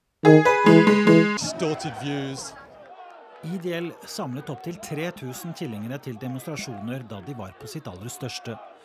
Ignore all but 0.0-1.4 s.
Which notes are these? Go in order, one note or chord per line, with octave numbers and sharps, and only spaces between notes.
D#3 G#4
B4
E3 G#3
G#3
E3 G#3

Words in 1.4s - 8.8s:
IDL samlet opptil 3000 tilhengere til demonstrasjoner da de var på sitt aller største.